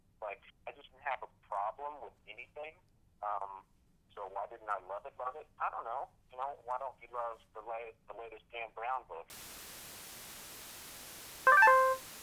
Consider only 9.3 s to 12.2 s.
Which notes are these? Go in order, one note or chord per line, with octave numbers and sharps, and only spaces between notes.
C5
D5
G5
A5
C5